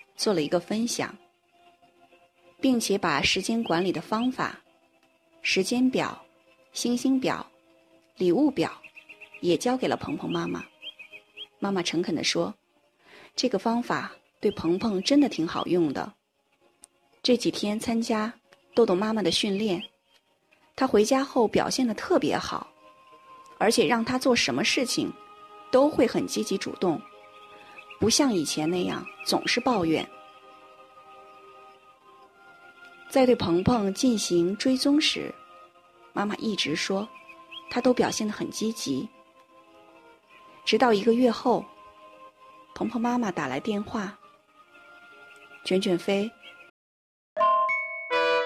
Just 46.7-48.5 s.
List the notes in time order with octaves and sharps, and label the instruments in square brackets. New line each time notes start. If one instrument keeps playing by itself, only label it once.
[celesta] D#5 E5 C6
C#7
[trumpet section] E4 B4 D5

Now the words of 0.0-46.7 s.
做了一个分享。并且把时间管理的方法、时间表、星星表、礼物表也交给了鹏鹏妈妈。妈妈诚恳地说：“这个方法对鹏鹏真的挺好用的。这几天参加豆豆妈妈的训练，他回家后表现的特别好，而且让他做什么事情都会很积极主动，不像以前那样总是抱怨。”在对鹏鹏进行追踪时，妈妈一直说，他都表现得很积极。直到一个月后，鹏鹏妈妈打来电话：“卷卷飞，